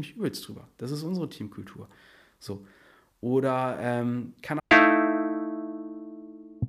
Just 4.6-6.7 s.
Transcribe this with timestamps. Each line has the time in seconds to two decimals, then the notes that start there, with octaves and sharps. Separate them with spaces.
4.71 A3 D#4 E4 F5